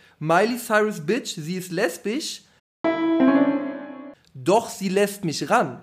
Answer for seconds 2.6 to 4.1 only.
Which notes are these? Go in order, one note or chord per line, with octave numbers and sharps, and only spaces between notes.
E4
C4
C#4
D4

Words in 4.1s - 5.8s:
doch sie lässt mich ran.